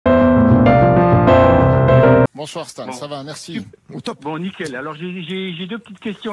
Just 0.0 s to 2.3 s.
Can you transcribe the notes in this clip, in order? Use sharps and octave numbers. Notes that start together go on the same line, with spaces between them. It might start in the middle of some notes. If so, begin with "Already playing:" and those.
E2 C5 E5
E2
A2
A#1
C2 D5 F5
F3
F3
A#1
F2 C5 E5
E3
C2
C2
E1 C5 E5
C3 A#4 D5